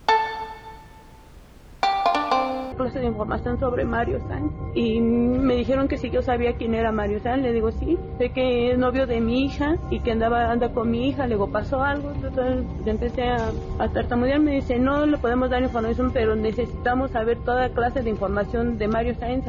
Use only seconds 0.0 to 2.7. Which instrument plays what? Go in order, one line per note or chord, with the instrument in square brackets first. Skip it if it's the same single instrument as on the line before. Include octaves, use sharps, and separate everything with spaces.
[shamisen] A4
G4
F4
D4
C4